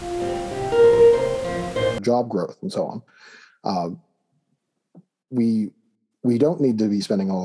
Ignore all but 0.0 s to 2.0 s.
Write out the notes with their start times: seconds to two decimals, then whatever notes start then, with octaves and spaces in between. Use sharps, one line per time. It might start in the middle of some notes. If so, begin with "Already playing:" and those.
Already playing: F4
0.20 G3 C4
0.51 C3 G4
0.72 A#4
0.83 F3 C4
0.93 A#4
1.13 C3 C5
1.44 F3 C4
1.76 A#2 C5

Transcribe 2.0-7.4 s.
job growth and so on. Uh, we we don't need to be spending all